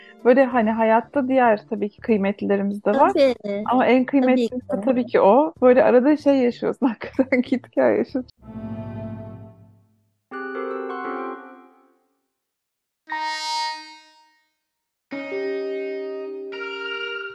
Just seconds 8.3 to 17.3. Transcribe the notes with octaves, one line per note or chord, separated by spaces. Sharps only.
A#1 G#2 C3 A3
C4 G4 G#4 F#6
F#4 G4 A4 A#4 C5
C4 E6
F#5 C6 C#6 F#6
C4 C#4 F4 G4 A4 C5
G5
D#4 A#5 A#6
C#4 D#4
G4
A#4 F6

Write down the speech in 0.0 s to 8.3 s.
Böyle hani hayatta diğer tabii ki kıymetlilerimiz de var. Tabii. Ama en kıymetlisi tabii, tabii ki o. Böyle arada şey yaşıyorsun hakikaten git gel yaşıyorsun.